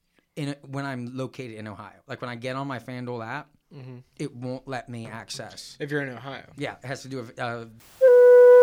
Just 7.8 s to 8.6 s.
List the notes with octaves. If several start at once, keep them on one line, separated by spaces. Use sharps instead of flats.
C5
B4